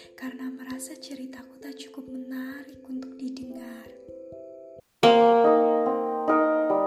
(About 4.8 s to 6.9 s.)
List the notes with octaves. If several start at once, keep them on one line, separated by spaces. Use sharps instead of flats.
A#3 C4
D#4 A#4 D#5
C4
D#4 A#4 D#5
G3